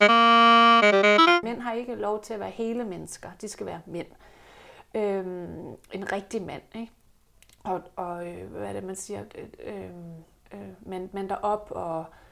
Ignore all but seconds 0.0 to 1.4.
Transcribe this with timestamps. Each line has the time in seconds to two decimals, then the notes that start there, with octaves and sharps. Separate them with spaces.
0.01 G#3
0.09 A#3
0.82 G#3
0.92 G3
1.03 G#3
1.18 E4
1.27 F4